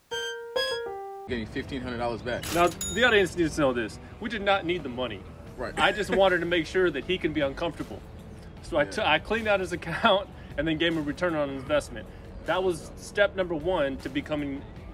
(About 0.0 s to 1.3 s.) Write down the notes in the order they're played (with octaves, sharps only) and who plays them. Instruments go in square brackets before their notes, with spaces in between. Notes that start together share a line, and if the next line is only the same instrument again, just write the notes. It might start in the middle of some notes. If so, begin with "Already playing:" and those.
[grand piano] A#4 [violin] G6
[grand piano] C5 [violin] G#6
[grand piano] A#4
G4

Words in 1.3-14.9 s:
gave me $1,500 back. Now, the audience needs to know this: we did not need the money. Right. I just wanted to make sure that he can be uncomfortable. So I Yeah. I cleaned out his account and then gave him a return on investment. That was step number one to becoming